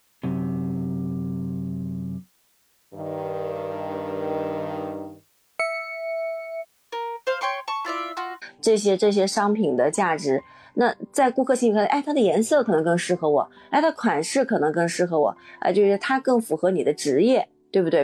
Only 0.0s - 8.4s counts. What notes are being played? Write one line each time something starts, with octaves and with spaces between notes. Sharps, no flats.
F#2 C3
G2 D#3
E5 C#7
A#4
C5 F5
C#5 G5 C6 C#6
A5 C#6
E4 F4 D5 E5
F4 F#4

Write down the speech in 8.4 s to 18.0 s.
这些这些商品的价值。那在顾客心里看，哎，它的颜色可能更适合我，哎，它款式可能更适合我，哎，就是它更符合你的职业，对不对？